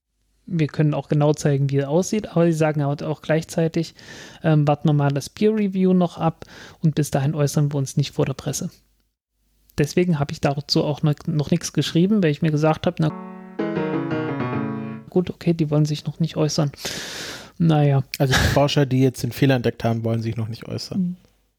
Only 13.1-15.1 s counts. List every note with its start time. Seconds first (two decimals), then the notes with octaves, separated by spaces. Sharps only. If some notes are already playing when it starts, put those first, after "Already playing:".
Already playing: F#3 A3
13.59 E3 G#3
13.76 D#3 F#3
13.93 C#3 E3
14.11 B2 D#3
14.28 C#3
14.40 B2
14.53 A2 C#3